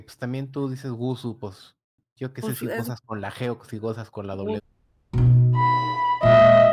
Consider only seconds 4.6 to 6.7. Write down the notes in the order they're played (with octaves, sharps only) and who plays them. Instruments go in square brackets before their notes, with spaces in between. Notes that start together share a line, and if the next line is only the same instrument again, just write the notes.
[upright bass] B2 D#4
[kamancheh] B5
[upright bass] A#2 G#3 [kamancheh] D#5 E5